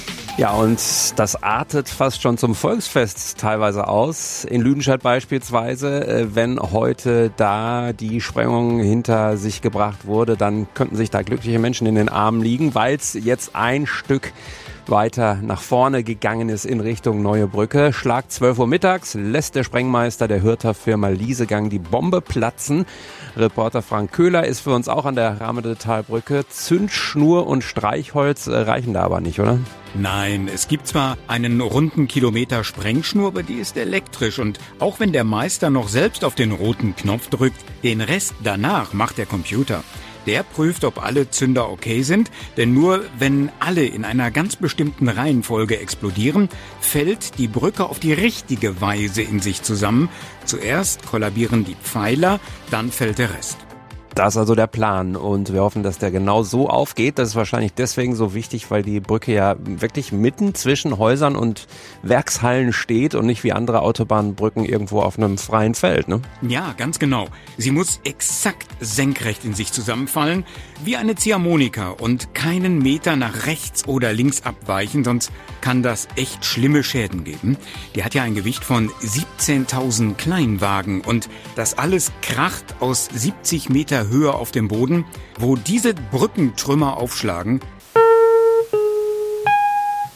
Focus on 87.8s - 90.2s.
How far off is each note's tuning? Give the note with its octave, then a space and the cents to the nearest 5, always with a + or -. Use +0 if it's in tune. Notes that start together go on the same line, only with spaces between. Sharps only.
A#4 -45
G#4 +25
G#5 -20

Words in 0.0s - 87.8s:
Ja, und das artet fast schon zum Volksfest teilweise aus. In Lüdenscheid beispielsweise, äh, wenn heute da die Sprengung hinter sich gebracht wurde, dann könnten sich da glückliche Menschen in den Armen liegen, weil es jetzt ein Stück weiter nach vorne gegangen ist in Richtung Neue Brücke. Schlag 12 Uhr mittags lässt der Sprengmeister der Hürter Firma Liesegang die Bombe platzen. Reporter Frank Köhler ist für uns auch an der Rahmendetalbrücke. Zündschnur und Streichholz äh, reichen da aber nicht, oder? Nein, es gibt zwar einen runden Kilometer Sprengschnur, aber die ist elektrisch und auch wenn der Meister noch selbst auf den roten Knopf drückt, den Rest danach macht der Computer. Der prüft, ob alle Zünder okay sind, denn nur wenn alle in einer ganz bestimmten Reihenfolge explodieren, fällt die Brücke auf die richtige Weise in sich zusammen. Zuerst kollabieren die Pfeiler, dann fällt der Rest. Das ist also der Plan und wir hoffen, dass der genau so aufgeht. Das ist wahrscheinlich deswegen so wichtig, weil die Brücke ja wirklich mitten zwischen Häusern und Werkshallen steht und nicht wie andere Autobahnbrücken irgendwo auf einem freien Feld. Ne? Ja, ganz genau. Sie muss exakt senkrecht in sich zusammenfallen, wie eine Ziehharmonika und keinen Meter nach rechts oder links abweichen, sonst kann das echt schlimme Schäden geben. Die hat ja ein Gewicht von 17.000 Kleinwagen und das alles kracht aus 70 Meter Höhe auf dem Boden. Wo diese Brückentrümmer aufschlagen,